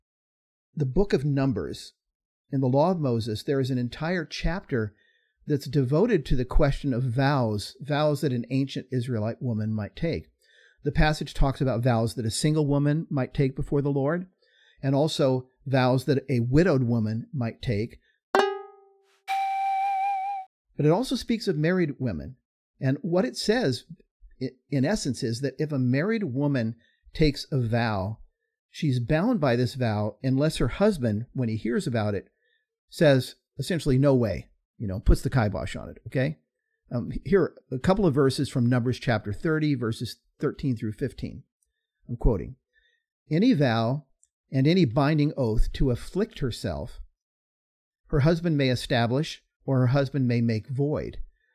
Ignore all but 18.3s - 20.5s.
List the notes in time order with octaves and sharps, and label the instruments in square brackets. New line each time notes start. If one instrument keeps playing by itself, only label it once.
[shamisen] G4 G#4
[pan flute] G5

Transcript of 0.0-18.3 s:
the book of Numbers, in the law of Moses, there is an entire chapter that's devoted to the question of vows, vows that an ancient Israelite woman might take. The passage talks about vows that a single woman might take before the Lord, and also vows that a widowed woman might take.